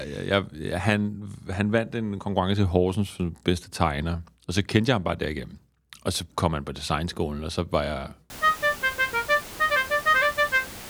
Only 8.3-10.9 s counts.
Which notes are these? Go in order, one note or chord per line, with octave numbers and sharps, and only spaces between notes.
D#5
D5
C5
C5
A#4
D5
D#5
D5
C5
D5
D#5
C5
D5
D5
C5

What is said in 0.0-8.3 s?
Jeg, jeg, han, han vandt en konkurrence i Horsens bedste tegner, og så kendte jeg ham bare derigennem. Og så kom han på designskolen, og så var jeg,